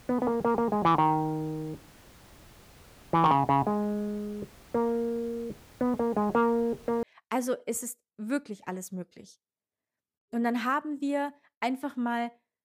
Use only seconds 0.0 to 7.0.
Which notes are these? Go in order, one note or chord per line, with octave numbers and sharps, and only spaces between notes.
B3
B3
A#3
A#3
A#3
G#3
E3
D#3
E3
D#3
C#3
C#3
G#3
A#3
B3
A#3
G#3
A#3
A#3